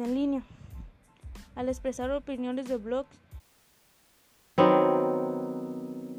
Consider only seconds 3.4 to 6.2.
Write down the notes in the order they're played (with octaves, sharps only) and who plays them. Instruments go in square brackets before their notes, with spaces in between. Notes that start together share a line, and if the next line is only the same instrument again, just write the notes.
[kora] D#3 F#3 B3 C4